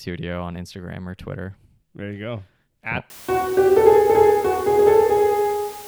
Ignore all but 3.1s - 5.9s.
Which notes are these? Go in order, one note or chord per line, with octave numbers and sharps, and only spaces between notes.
F#4
G4
A4
G#4
A4
G#4
F#4
G#4
G#4
A4
G#4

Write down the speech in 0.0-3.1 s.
Studio on Instagram or Twitter. There you go. At